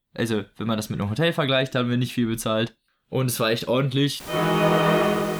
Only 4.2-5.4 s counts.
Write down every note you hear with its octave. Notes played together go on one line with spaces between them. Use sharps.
D#3 E3 G#3 F#4 D#5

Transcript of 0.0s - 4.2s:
Also, wenn man das mit einem Hotel vergleicht, haben wir nicht viel bezahlt. Und es war echt ordentlich.